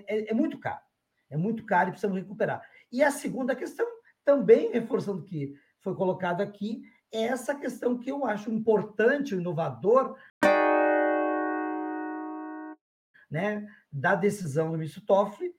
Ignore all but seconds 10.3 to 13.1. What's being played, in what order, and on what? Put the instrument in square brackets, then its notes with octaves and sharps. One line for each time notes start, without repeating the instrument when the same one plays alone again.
[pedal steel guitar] D#4 F#4 G#4 [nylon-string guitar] D5 G5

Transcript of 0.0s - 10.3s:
é, é muito caro. É muito caro e precisamos recuperar. E a segunda questão, também reforçando o que foi colocado aqui, é essa questão que eu acho importante, inovador,